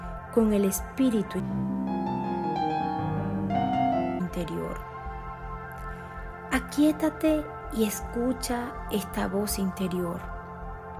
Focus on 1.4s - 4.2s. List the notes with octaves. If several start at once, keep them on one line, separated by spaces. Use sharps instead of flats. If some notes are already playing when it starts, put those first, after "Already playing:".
Already playing: C2 G3
C2
C3
F3 G#5
C3 A5
F3 G#5
D#3 G#5
G5
D#3
G#5
F#2
G#1
G3
D#3
F5
C3 F#5
C3 F5
F3 E5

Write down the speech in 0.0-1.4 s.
con el espíritu